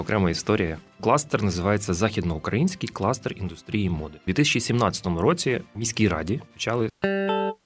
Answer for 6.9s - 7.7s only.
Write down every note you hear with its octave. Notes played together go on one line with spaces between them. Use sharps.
G3
A4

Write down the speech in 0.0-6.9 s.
окрема історія. Кластер називається Західноукраїнський кластер індустрії моди. У 2017 році в міській раді почали